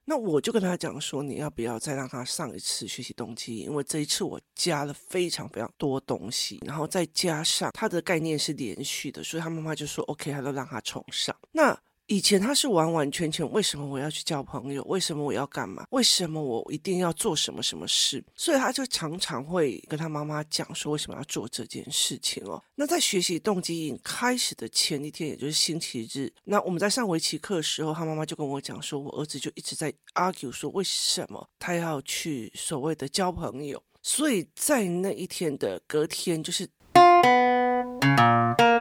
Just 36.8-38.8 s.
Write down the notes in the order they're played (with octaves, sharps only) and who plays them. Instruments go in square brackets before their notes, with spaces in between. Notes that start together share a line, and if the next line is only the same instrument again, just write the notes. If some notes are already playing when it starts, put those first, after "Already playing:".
[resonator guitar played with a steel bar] F4
B3
C#3
A#2
A#3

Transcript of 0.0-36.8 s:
那我就跟他讲说，你要不要再让他上一次学习动机营？因为这一次我加了非常非常多东西，然后再加上他的概念是连续的，所以他妈妈就说 OK，他都让他重上。那。以前他是完完全全为什么我要去交朋友？为什么我要干嘛？为什么我一定要做什么什么事？所以他就常常会跟他妈妈讲说为什么要做这件事情哦。那在学习动机营开始的前一天，也就是星期日，那我们在上围棋课的时候，他妈妈就跟我讲说，我儿子就一直在 argue 说为什么他要去所谓的交朋友。所以在那一天的隔天，就是。